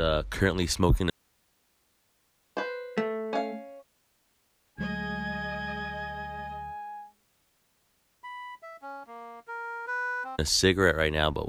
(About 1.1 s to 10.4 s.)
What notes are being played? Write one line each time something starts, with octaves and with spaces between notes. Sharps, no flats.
B4 C5
A3
C#4 F5
D2 F#3 G#3 A3 D#5 G#5 G#6
B5
E5
C#4
A#3
A#4
B4
C4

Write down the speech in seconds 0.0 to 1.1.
uh currently smoking